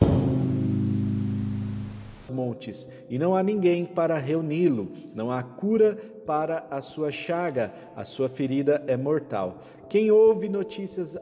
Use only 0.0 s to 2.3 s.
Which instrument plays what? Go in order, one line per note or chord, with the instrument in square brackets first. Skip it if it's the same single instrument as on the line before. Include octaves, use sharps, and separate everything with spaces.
[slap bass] G#2 C3 F3 F#3